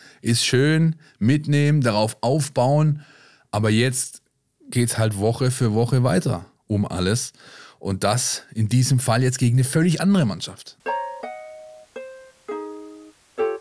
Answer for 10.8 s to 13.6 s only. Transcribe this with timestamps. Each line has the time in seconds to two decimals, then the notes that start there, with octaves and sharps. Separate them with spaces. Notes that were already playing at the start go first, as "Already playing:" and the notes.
10.86 C5 C#5 A#5
11.23 D#5 F#5
11.96 C5
12.48 D#4 G#4
13.38 F4 G4 A4 C#5